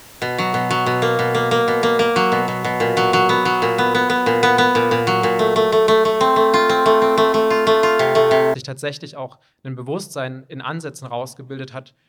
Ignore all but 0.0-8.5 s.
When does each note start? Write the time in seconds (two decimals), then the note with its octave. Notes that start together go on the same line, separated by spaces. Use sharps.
0.22 B2
0.38 F#3
0.54 B2
0.71 F#3
0.86 B2
1.02 A#3
1.19 B2
1.34 A#3
1.51 A#3
1.68 B2
1.83 A#3
1.99 A#3
2.16 F#3
2.32 B2
2.48 B2
2.64 B2
2.80 A#2
2.97 F#3
3.13 F#3
3.29 B3
3.45 F#3
3.62 A#2
3.78 B3
3.95 B3
4.10 B3
4.26 A#2
4.43 B3
4.58 B3
4.75 A#2
4.91 A#2
5.07 F#3
5.23 A#2
5.39 A3
5.56 A3
5.72 A3
5.88 A3
6.05 A3
6.21 C4
6.36 A3
6.54 F4
6.69 C4
6.86 A3
7.02 C4
7.18 A3
7.34 A3
7.50 F4
7.67 A3
7.83 F4
7.99 C3
8.15 A3
8.31 C3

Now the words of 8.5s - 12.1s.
sich tatsächlich auch ein Bewusstsein in Ansätzen rausgebildet hat